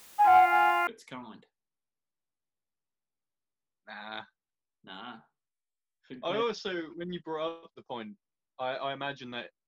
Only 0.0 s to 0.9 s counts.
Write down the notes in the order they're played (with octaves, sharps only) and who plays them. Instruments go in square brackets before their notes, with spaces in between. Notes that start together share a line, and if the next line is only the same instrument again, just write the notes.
[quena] G#5
[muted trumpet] F4 [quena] F#5
[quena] G#5